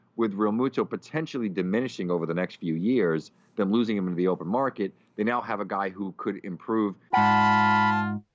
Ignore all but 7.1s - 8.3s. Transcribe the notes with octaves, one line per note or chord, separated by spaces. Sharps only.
G#2 F4 F#5 A5 B5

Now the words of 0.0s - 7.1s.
with Realmuto potentially diminishing over the next few years, them losing him into the open market, they now have a guy who could improve.